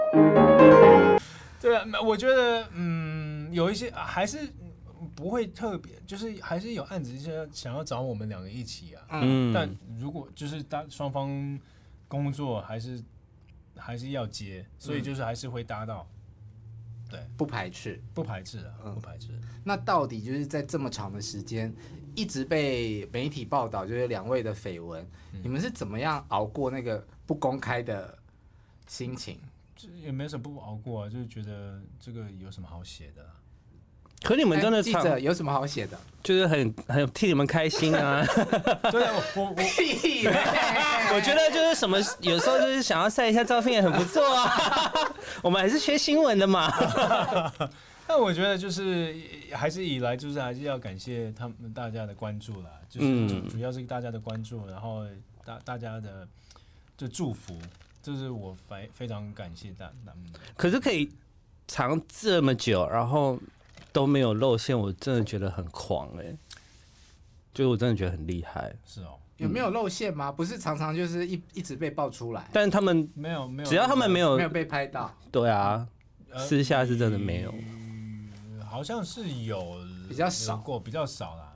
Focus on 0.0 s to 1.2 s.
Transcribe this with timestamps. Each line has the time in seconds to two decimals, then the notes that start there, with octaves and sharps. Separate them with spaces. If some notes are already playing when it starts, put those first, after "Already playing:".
Already playing: D#5
0.13 D#3 G#3
0.36 D#2 C#5
0.48 C#5
0.59 D#3 G#3 C5
0.71 A#4
0.82 F#2 G#4